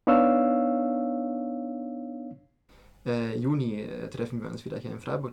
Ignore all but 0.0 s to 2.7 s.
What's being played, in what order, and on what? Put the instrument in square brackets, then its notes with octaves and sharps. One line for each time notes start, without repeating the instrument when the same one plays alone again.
[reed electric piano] B3 D4 D#4 C#5 F5 E6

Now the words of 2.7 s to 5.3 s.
Äh, Juni äh, treffen wir uns wieder hier in Freiburg.